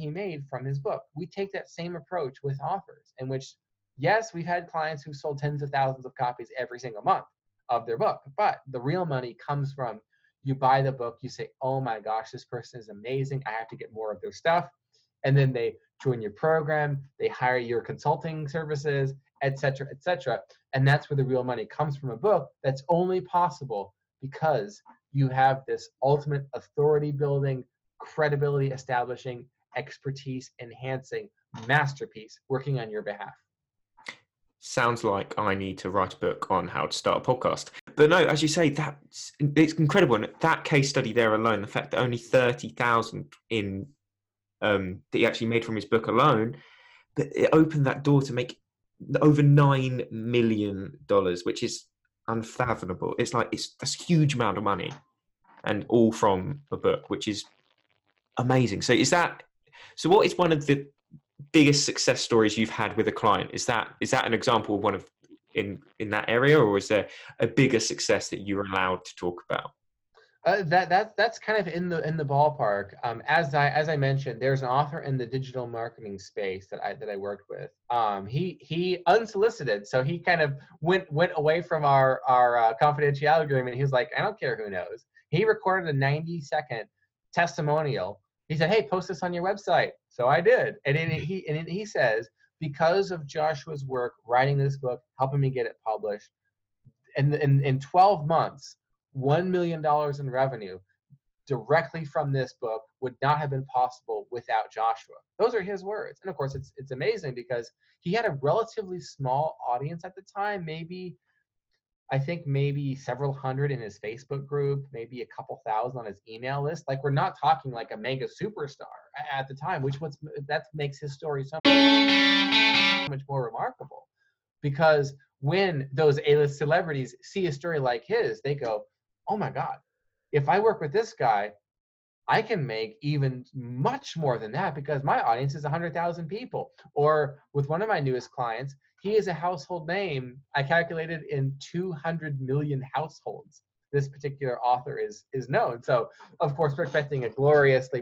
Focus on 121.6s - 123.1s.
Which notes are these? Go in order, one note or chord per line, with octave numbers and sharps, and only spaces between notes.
A3 C#4
G3
A3
G3